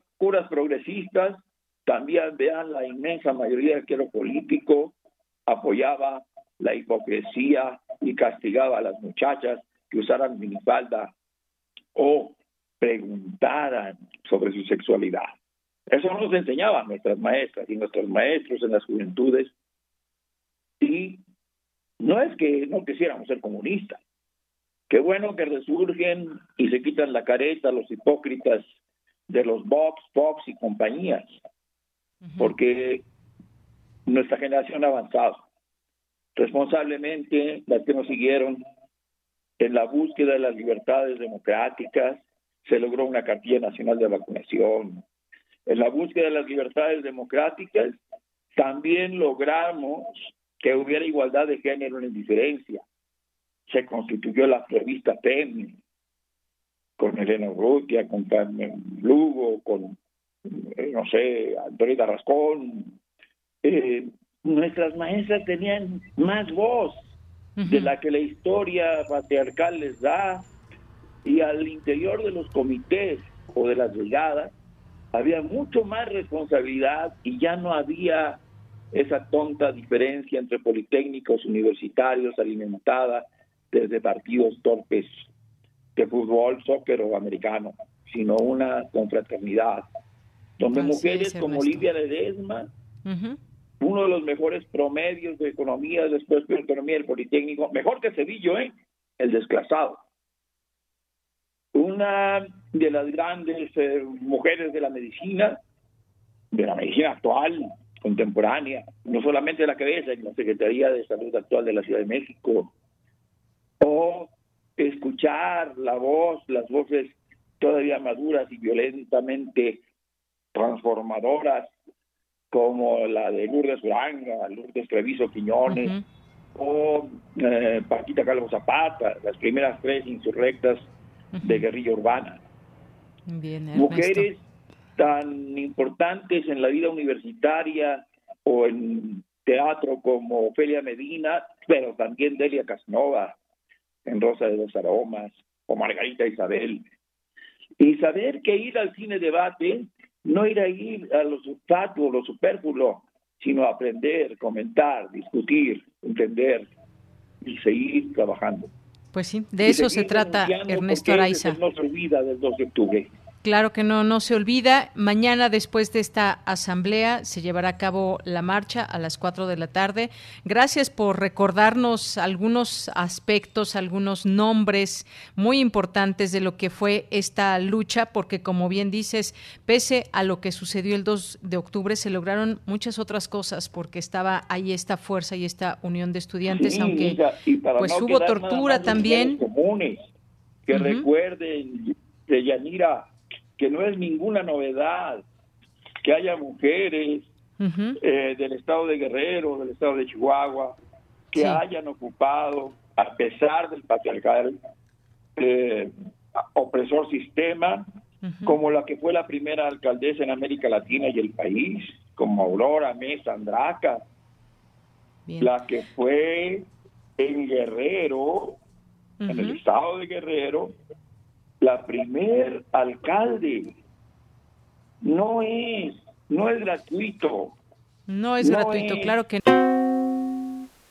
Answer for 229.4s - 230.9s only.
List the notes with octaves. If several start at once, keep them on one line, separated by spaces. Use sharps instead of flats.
C4 F#4 C5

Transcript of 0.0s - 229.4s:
curas progresistas, también vean la inmensa mayoría del lo político apoyaba la hipocresía y castigaba a las muchachas que usaran minifalda o preguntaran sobre su sexualidad. Eso nos enseñaban nuestras maestras y nuestros maestros en las juventudes. Y no es que no quisiéramos ser comunistas. Qué bueno que resurgen y se quitan la careta los hipócritas de los Vox, Fox y compañías, porque nuestra generación ha avanzado. Responsablemente, las que nos siguieron en la búsqueda de las libertades democráticas, se logró una cartilla nacional de vacunación. En la búsqueda de las libertades democráticas, también logramos que hubiera igualdad de género en diferencia. Se constituyó la revista PEN, con Elena Urrutia, con Carmen Lugo, con, eh, no sé, Antonio Rascón. Eh, nuestras maestras tenían más voz de la que la historia patriarcal les da y al interior de los comités o de las brigadas había mucho más responsabilidad y ya no había esa tonta diferencia entre politécnicos universitarios alimentada desde partidos torpes de fútbol, soccer o americano, sino una confraternidad donde mujeres como Olivia Ledesma, uno de los mejores promedios de economía después de economía del Politécnico, mejor que Sevillo, ¿eh? el desclasado. Una de las grandes eh, mujeres de la medicina, de la medicina actual, contemporánea, no solamente la cabeza en la Secretaría de Salud actual de la Ciudad de México, o escuchar la voz, las voces todavía maduras y violentamente transformadoras como la de Lourdes Uranga, Lourdes Treviso Quiñones, o eh, Paquita Calvo Zapata, las primeras tres insurrectas de guerrilla urbana. Mujeres tan importantes en la vida universitaria o en teatro como Ofelia Medina, pero también Delia Casnova en Rosa de los Aromas o Margarita Isabel. Y saber que ir al cine debate no ir a ir a lo substatuo, lo superfluo, sino aprender, comentar, discutir, entender y seguir trabajando. Pues sí, de eso se trata Ernesto Araiza. No se olvida del 2 de octubre. Claro que no, no se olvida. Mañana, después de esta asamblea, se llevará a cabo la marcha a las 4 de la tarde. Gracias por recordarnos algunos aspectos, algunos nombres muy importantes de lo que fue esta lucha, porque como bien dices, pese a lo que sucedió el 2 de octubre, se lograron muchas otras cosas, porque estaba ahí esta fuerza y esta unión de estudiantes, aunque pues hubo tortura también. Comunes, que recuerden de Yanira que no es ninguna novedad que haya mujeres eh, del estado de Guerrero, del estado de Chihuahua, que hayan ocupado, a pesar del patriarcal eh, opresor sistema, como la que fue la primera alcaldesa en América Latina y el país, como Aurora Mesa Andraca, la que fue en Guerrero, en el estado de Guerrero, la primer alcalde. No es, no es gratuito. No es gratuito, claro que